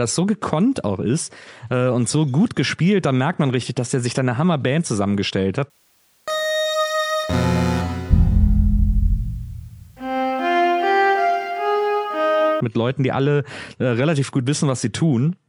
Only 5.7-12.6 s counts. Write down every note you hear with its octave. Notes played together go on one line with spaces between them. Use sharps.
D#5 A#6
F2 B2
D#1 G#1 E2 G#3
C4
F4
G4
F5
G#4
D#4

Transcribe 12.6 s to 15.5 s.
mit Leuten, die alle äh, relativ gut wissen, was sie tun.